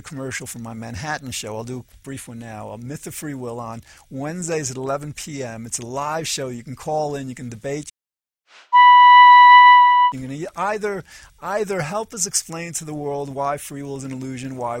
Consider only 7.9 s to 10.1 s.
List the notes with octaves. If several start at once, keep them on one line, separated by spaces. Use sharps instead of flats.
B5